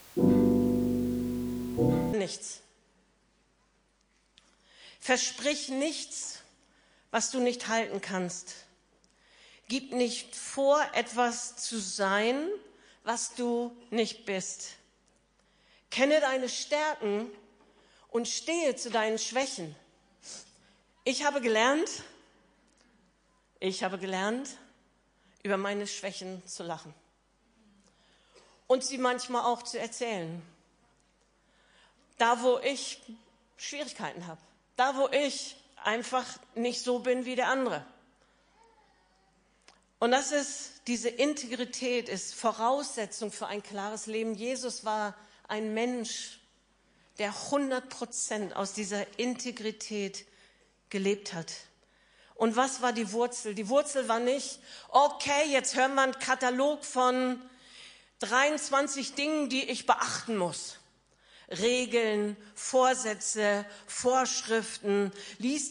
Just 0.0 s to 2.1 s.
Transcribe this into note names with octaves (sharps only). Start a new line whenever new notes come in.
G1 G2 F#3
C2 C3 E3 B3 D4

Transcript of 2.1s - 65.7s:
nichts. Versprich nichts, was du nicht halten kannst. Gib nicht vor, etwas zu sein, was du nicht bist. Kenne deine Stärken und stehe zu deinen Schwächen. Ich habe gelernt, ich habe gelernt, über meine Schwächen zu lachen und sie manchmal auch zu erzählen. Da, wo ich Schwierigkeiten habe, da, wo ich einfach nicht so bin wie der andere. Und das ist, diese Integrität ist Voraussetzung für ein klares Leben. Jesus war ein Mensch, der 100 Prozent aus dieser Integrität gelebt hat. Und was war die Wurzel? Die Wurzel war nicht, okay, jetzt hören wir einen Katalog von 23 Dingen, die ich beachten muss. Regeln, Vorsätze, Vorschriften, lies